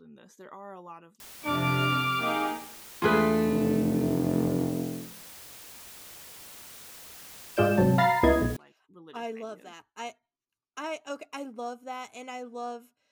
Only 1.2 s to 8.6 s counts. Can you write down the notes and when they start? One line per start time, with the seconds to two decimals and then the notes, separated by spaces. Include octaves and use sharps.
1.45 F2 C3 D4 D6 F6
2.20 A#3 D#4 G4 G#4
3.02 E2 A3 D4 F4 G#4 B4
3.46 F1
7.57 G#2 G#3 F4 D5 G6 E7
7.78 G#1 C3 F#3 A5
7.98 F5 A#5 B5 A6 C7
8.23 C#2 B3 E4 D#5 G#6
8.41 B1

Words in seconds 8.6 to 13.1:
like religious. I love ideas. that. I I okay, I love that and I love